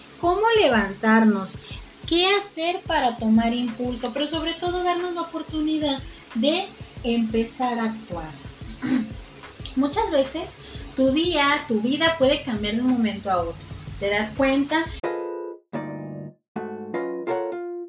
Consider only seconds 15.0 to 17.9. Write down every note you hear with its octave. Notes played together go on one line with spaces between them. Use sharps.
F4 G#4 A4 B4 C5 D#5
D2 G2 A#2 D#4 D5
G#2 A3 F#4
F#3 C#4 F4 B4 D#5
F4 A4 A#4 C5 C#5 F#5
F4